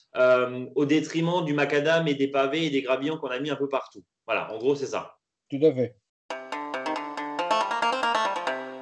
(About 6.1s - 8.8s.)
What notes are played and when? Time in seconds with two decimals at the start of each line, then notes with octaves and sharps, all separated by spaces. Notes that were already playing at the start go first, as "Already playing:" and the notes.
6.30 C3
6.52 D3
6.74 C3
6.86 D#3
6.96 D3
7.17 D3
7.39 F3
7.51 A3
7.61 G3
7.71 A#3
7.82 A#3
7.92 C4
8.03 A#3
8.15 A3
8.25 G3
8.36 F3
8.47 C3